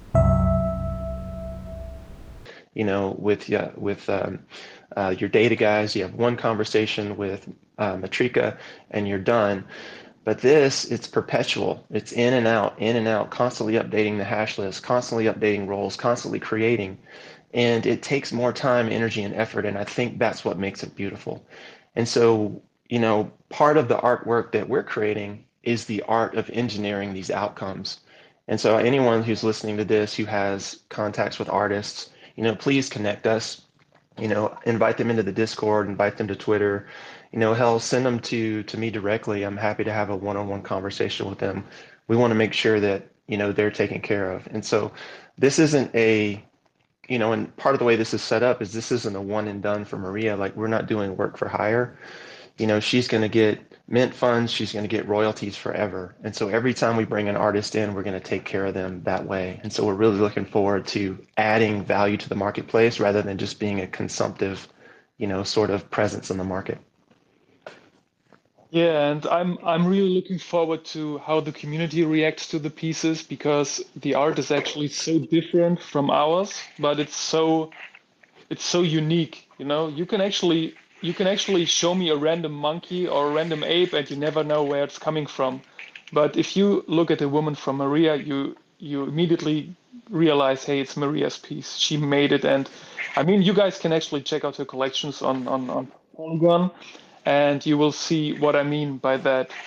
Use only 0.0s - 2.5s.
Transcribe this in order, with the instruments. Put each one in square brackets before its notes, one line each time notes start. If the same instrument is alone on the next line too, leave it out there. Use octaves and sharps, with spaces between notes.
[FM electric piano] C2 F#2 E5